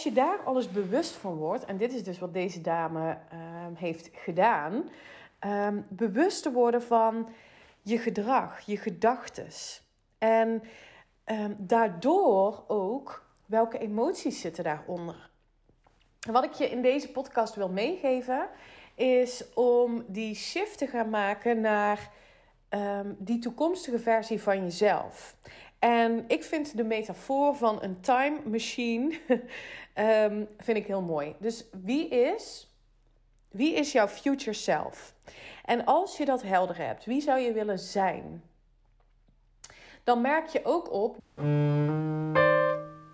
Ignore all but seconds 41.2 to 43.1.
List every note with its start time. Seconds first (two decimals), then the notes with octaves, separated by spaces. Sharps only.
41.41 D3
41.88 D#3
42.35 C5 D5